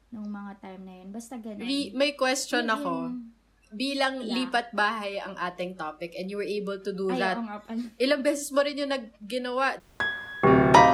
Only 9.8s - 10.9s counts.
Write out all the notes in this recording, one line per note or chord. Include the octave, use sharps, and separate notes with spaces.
G#6
D1 C3 G4
D#4 F5 A#5 B5 D6